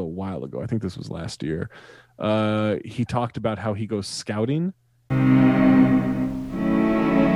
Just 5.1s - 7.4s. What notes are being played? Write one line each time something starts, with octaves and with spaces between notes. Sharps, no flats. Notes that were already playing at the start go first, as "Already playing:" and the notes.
Already playing: C3 D#3 G3
D#3 F#3 A3 C#4 E4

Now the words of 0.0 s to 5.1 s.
a while ago, I think this was last year. Uh, he talked about how he goes scouting